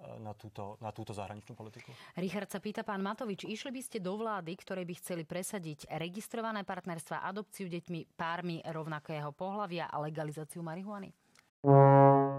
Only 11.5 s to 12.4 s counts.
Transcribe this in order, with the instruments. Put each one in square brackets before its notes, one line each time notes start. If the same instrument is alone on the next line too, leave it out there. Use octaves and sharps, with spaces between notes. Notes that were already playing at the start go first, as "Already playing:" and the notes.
[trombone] C#3